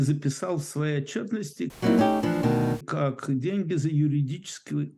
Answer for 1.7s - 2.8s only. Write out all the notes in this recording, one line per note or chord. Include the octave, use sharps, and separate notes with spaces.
F#3 G3 A#3 C4 D#4 E4
A3 C#4 D#4 G4
E3 F3 D4
D2 B2 D#3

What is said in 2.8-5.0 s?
как деньги за юридическую